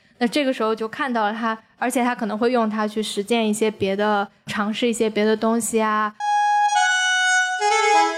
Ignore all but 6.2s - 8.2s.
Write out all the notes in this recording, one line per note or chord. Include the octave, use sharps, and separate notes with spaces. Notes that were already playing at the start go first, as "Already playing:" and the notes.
Already playing: G#5
G#5
F#5
G#4
A4
G#4
E4